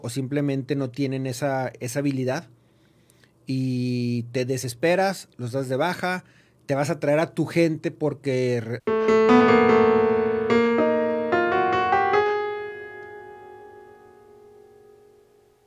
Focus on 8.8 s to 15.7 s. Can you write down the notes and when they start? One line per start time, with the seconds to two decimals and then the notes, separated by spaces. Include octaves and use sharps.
8.87 A3
9.08 A3
9.29 B3
9.41 B3
9.48 A#3
9.69 A3
10.50 A#3
10.78 D#4
11.32 F4
11.52 F#4
11.73 F#4
11.92 G4
12.13 G#4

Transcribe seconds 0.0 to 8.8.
o simplemente no tienen esa, esa habilidad y te desesperas, los das de baja, te vas a traer a tu gente porque